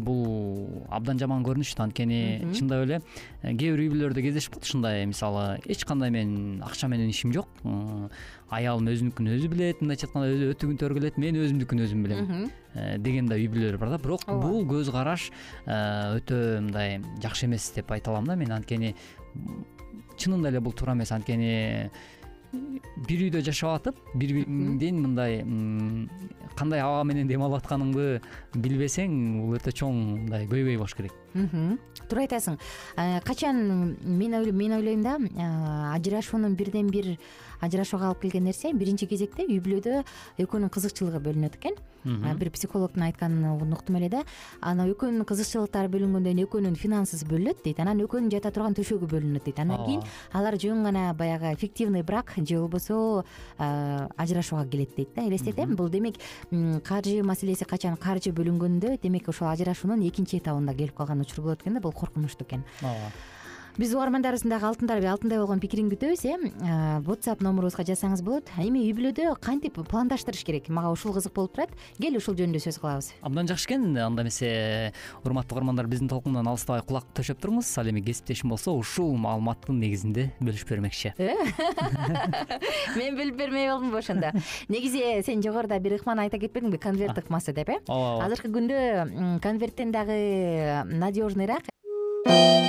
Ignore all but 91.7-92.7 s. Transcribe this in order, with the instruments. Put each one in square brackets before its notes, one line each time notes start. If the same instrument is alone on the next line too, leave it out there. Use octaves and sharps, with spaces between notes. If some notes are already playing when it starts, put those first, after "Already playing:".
[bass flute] G#4
[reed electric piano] F3 B3 [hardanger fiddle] D#5 G5 [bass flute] E5